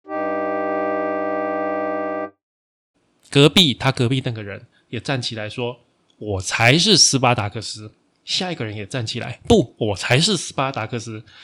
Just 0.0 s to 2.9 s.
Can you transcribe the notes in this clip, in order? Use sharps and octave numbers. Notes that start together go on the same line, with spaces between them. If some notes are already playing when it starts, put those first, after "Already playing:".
G2 D#4 G4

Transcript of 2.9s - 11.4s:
隔壁他隔壁那个人也站起来说。我才是斯巴达克斯，下一个人也站起来，不，我才是斯巴达克斯。